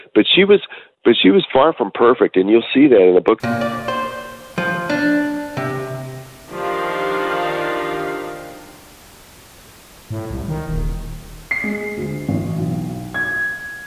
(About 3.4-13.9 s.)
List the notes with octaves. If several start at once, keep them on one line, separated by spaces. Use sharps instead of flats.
A#2
D5
C5
F3
D4
C3
D#3 F3 D4 D#4 G4 F5
A2
C2
D#3
D#1
C7
G#3
D2
A1
B1
G#6